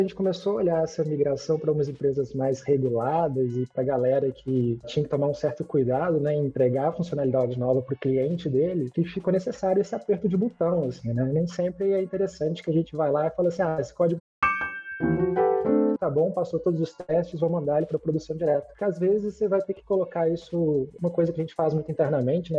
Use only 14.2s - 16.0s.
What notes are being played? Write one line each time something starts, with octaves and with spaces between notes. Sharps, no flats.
D6 G6 C#7 E7
G6
D#2 E3
F3 F#4
G4 A4 B4 F#5
A3 C4 D4 A4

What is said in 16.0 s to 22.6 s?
tá bom, passou todos os testes, vou mandar ele para produção direta. Porque às vezes você vai ter que colocar isso, uma coisa que a gente faz muito internamente, né?